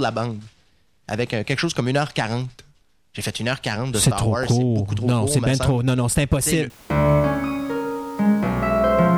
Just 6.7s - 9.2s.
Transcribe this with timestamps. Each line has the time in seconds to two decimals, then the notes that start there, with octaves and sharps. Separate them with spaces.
6.90 D2
7.09 C#7
7.24 C#4
7.44 D#6
7.70 A#4
8.19 G#3
8.42 B1
8.62 E5
8.84 C5
8.98 F3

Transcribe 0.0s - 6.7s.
de la bande. Avec euh, quelque chose comme 1h40. J'ai fait 1h40 de Star trop Wars. C'est court. beaucoup trop non, court. c'est semble. trop. Non, non, c'est impossible.